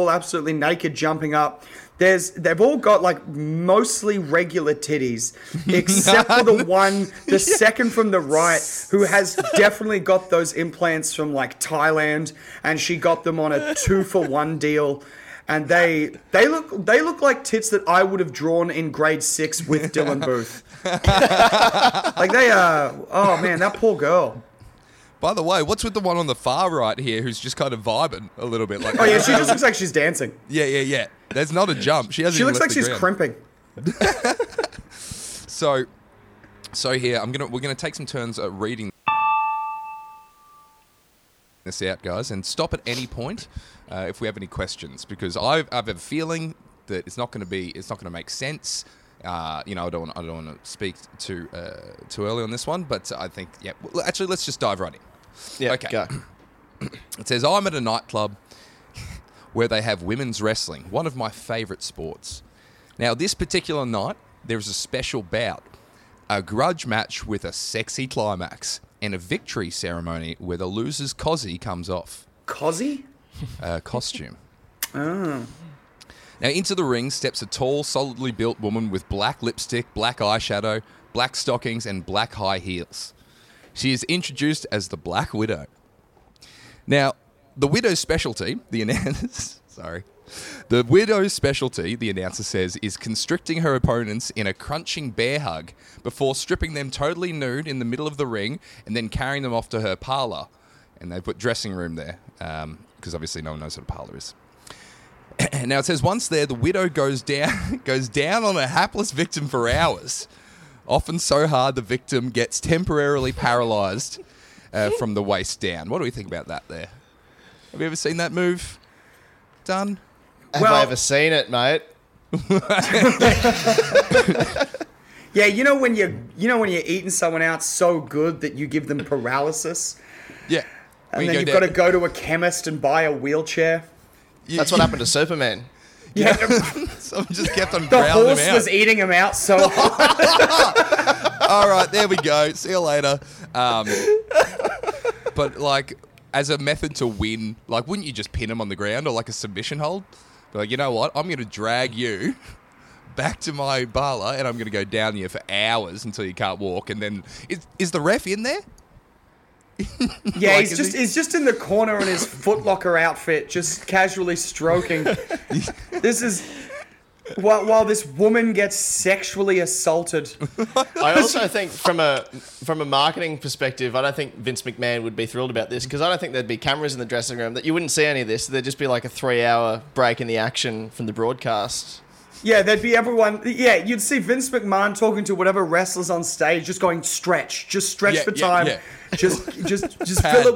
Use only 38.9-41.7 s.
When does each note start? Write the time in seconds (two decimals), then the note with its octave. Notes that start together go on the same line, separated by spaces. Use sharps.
39.08 A5 D6